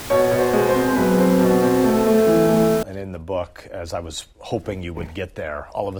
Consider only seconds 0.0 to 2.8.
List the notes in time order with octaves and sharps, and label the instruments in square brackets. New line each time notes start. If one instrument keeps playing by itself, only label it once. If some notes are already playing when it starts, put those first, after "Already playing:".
[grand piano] B2 C#5
B2
C5
G#3
C5
C4
B1 B4
C4
B2
C4
A3 A4
A3
E3
A3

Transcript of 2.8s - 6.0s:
And in the book, as I was hoping you would get there, all of a